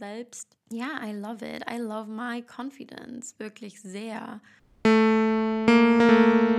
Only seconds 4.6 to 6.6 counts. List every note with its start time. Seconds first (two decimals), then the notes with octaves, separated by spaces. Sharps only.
4.85 A3
5.68 A#3
6.00 A#3
6.09 A3